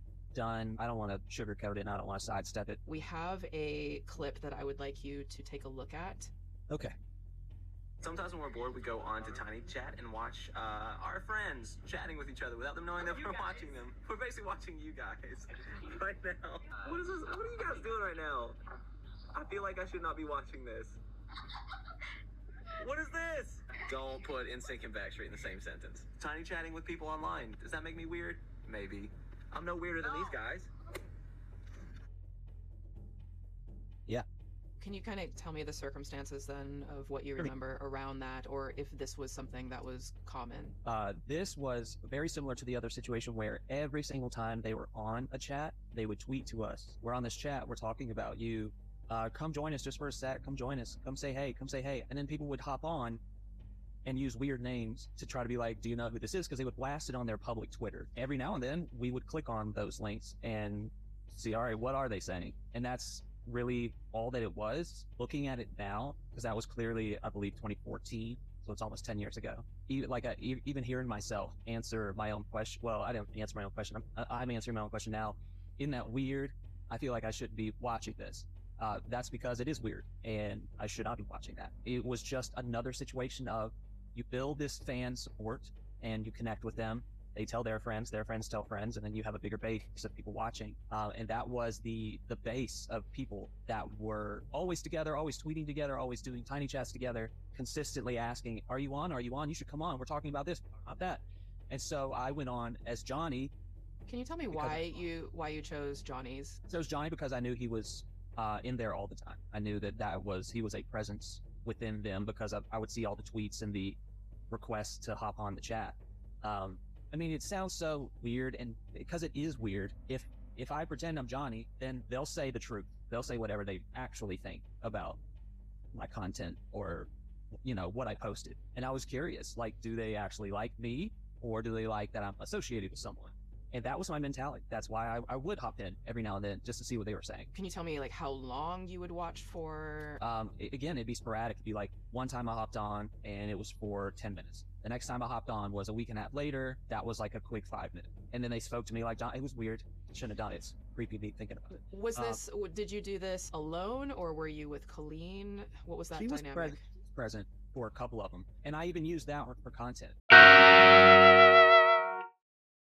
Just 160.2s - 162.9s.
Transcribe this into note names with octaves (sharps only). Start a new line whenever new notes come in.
F#4 A#4 E5 F#6 G6 A#6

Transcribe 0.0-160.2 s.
done, I don't want to sugarcoat it and I don't want to sidestep it. We have a clip that I would like you to take a look at. Okay. Sometimes when we're bored, we go on to Tiny Chat and watch uh, our friends chatting with each other without them knowing that we're watching them. We're basically watching you guys right now. What is this? What are you guys doing right now? I feel like I should not be watching this. What is this? Don't put NSYNC and Backstreet in the same sentence. Tiny chatting with people online. Does that make me weird? Maybe. I'm no weirder than these guys. Yeah. Can you kind of tell me the circumstances then of what you remember around that, or if this was something that was common? Uh, this was very similar to the other situation where every single time they were on a chat, they would tweet to us, "We're on this chat. We're talking about you. Uh, come join us just for a sec. Come join us. Come say hey. Come say hey." And then people would hop on and use weird names to try to be like, "Do you know who this is?" Because they would blast it on their public Twitter. Every now and then, we would click on those links and see, all right, what are they saying? And that's really all that it was. Looking at it now, because that was clearly, I believe, 2014, so it's almost 10 years ago. Even like even hearing myself answer my own question. Well, I didn't answer my own question. I'm, I'm answering my own question now. Isn't that weird? I feel like I shouldn't be watching this. Uh, that's because it is weird, and I should not be watching that. It was just another situation of you build this fan support and you connect with them they tell their friends, their friends tell friends, and then you have a bigger base of people watching. Uh, and that was the the base of people that were always together, always tweeting together, always doing tiny chats together, consistently asking, "Are you on? Are you on? You should come on. We're talking about this, about that." And so I went on as Johnny. Can you tell me why you why you chose Johnny's? So it was Johnny because I knew he was uh, in there all the time. I knew that that was he was a presence within them because I, I would see all the tweets and the requests to hop on the chat. Um, I mean, it sounds so weird, and because it is weird, if if I pretend I'm Johnny, then they'll say the truth. They'll say whatever they actually think about my content or you know what I posted. And I was curious, like, do they actually like me, or do they like that I'm associated with someone? And that was my mentality. That's why I, I would hop in every now and then just to see what they were saying. Can you tell me like how long you would watch for? Um, it, again, it'd be sporadic. It'd be like one time I hopped on and it was for 10 minutes. The next time I hopped on was a week and a half later. That was like a quick five minute. And then they spoke to me like, John, it was weird. Shouldn't have done it. It's creepy me thinking about it. Was um, this, did you do this alone or were you with Colleen? What was that she dynamic? Was pre- present for a couple of them. And I even used that one for content.